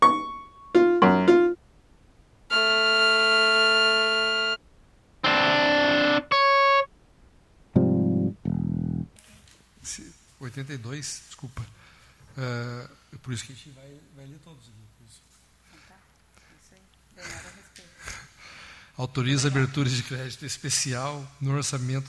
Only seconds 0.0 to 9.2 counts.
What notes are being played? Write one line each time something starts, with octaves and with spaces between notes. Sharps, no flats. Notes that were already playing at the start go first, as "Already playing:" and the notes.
C#6
F4
F#2
F4
A3 F6
C4 D4
C#5
G#2 C3 F3 G3
E1